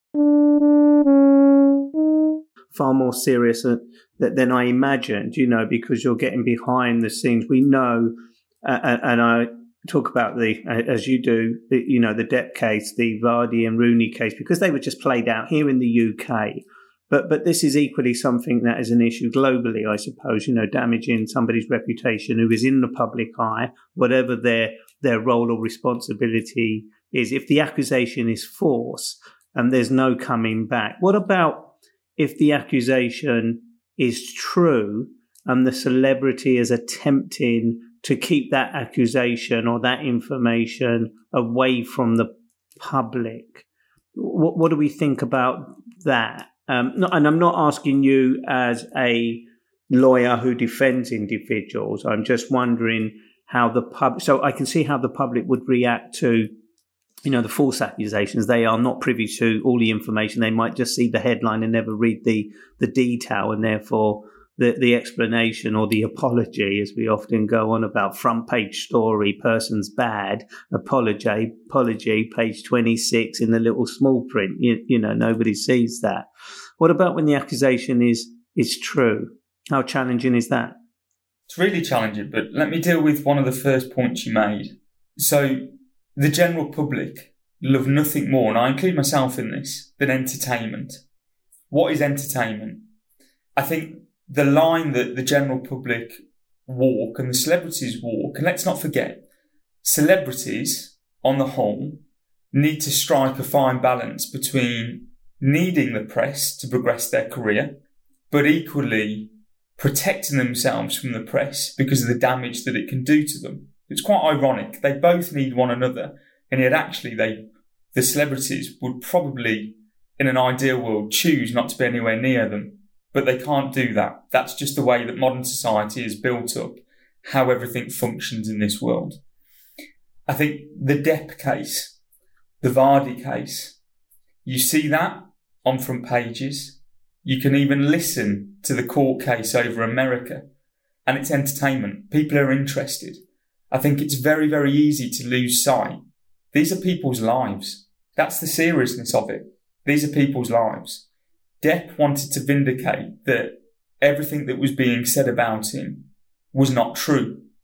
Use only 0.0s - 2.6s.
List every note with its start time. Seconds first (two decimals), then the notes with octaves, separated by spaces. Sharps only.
0.15 D4
0.61 D4
1.05 C#4
1.95 D#4